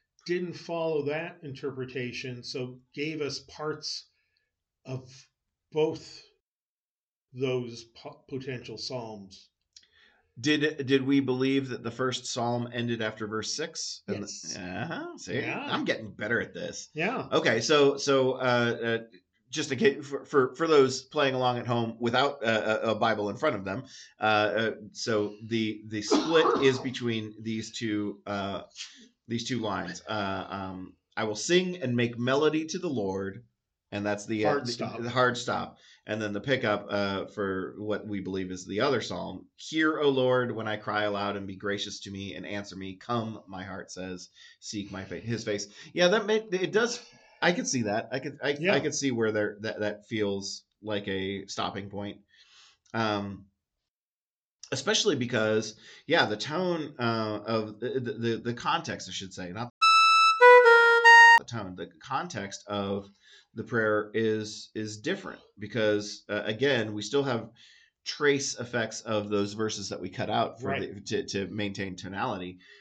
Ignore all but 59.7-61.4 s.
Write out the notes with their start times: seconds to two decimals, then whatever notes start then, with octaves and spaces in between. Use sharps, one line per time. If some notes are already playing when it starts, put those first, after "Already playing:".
59.82 E6
60.41 B4
60.65 A#4
61.05 A#5